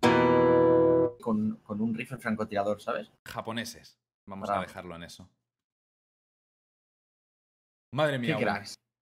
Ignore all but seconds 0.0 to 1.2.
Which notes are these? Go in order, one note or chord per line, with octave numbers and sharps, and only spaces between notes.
F2 B2 E3 A#3 E4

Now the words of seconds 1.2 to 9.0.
con, con un rifle francotirador, ¿sabes? japoneses. Vamos a dejarlo en eso. Madre Qué mía. bueno. cracks.